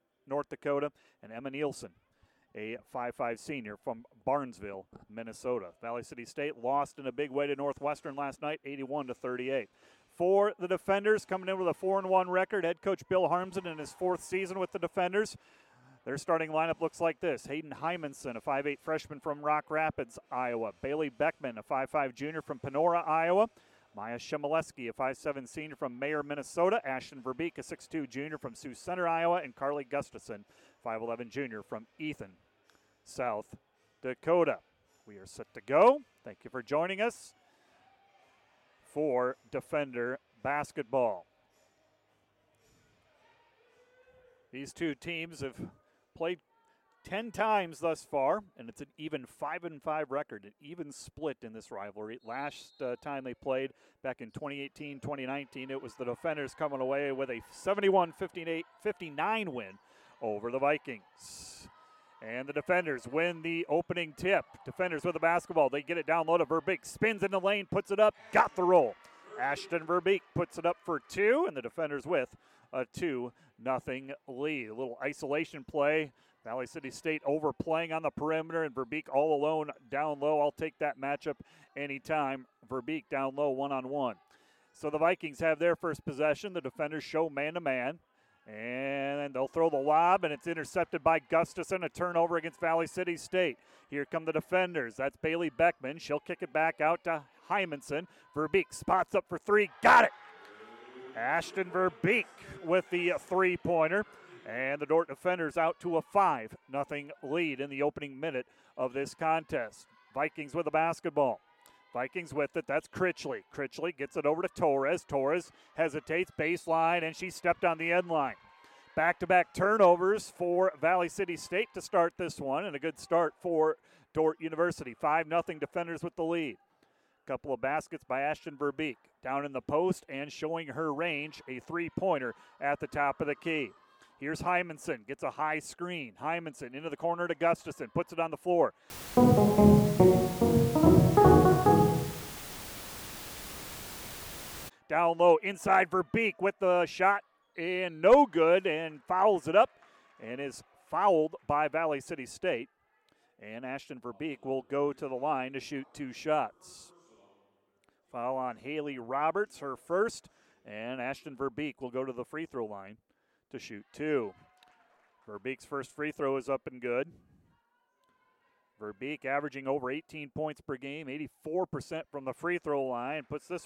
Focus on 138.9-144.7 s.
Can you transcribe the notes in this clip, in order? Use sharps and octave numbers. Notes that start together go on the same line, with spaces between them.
G#2 F#3 B3
G#3
E2 C#3 F#3 G#3
A#2 F#3
F#2 E3 A#3
D#4
E2 D#3 F#3 E4
G#4
E2 D#3 F#3 F#4
F#4
G#2 E3 G#4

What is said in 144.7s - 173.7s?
Down low, inside Verbeek with the shot, and no good, and fouls it up, and is fouled by Valley City State. And Ashton Verbeek will go to the line to shoot two shots. Foul on Haley Roberts, her first. And Ashton Verbeek will go to the free throw line to shoot two. Verbeek's first free throw is up and good. Verbeek averaging over 18 points per game, 84% from the free throw line, puts this